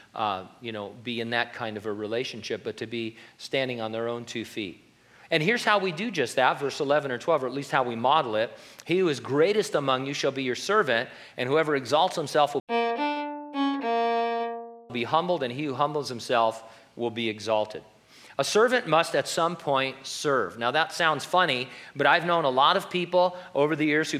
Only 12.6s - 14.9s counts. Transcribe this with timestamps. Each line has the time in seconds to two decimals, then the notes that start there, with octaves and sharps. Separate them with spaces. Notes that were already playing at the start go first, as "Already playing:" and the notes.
12.70 A#3
12.98 D4
13.54 C#4
13.82 A#3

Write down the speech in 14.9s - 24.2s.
be humbled, and he who humbles himself will be exalted. A servant must at some point serve. Now, that sounds funny, but I've known a lot of people over the years who,